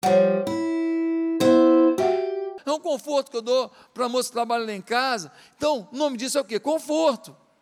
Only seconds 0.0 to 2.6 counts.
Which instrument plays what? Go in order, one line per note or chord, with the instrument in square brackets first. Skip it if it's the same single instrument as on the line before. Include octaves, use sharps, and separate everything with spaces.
[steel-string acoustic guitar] F3 G3 [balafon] C#5 F#5
[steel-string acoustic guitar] E4
B3 E4 C5
[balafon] F#4 E5 F#5 [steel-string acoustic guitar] G4